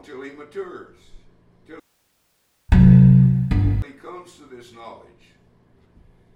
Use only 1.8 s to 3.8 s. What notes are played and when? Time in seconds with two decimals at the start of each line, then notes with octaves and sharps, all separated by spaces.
2.72 C3 F#3
3.51 G1